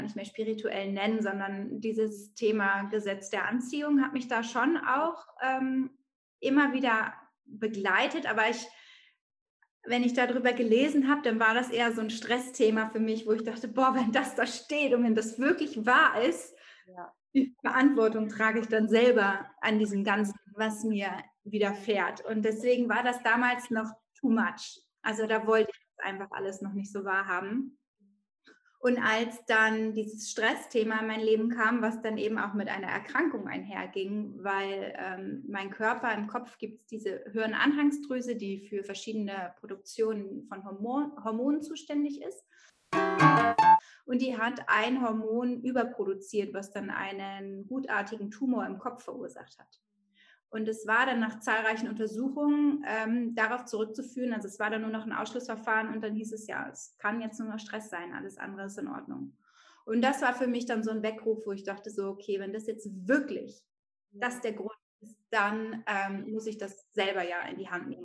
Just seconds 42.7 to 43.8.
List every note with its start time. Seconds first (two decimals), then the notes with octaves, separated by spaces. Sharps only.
42.93 F#3 E4 G4
43.19 D3 D#3 F#3 C#4 D4
43.37 G2 A#3
43.58 F2 A5